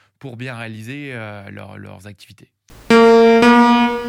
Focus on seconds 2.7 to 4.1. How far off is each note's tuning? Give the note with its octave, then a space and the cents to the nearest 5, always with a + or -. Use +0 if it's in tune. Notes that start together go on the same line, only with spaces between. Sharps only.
A#3 -30
A#3 +40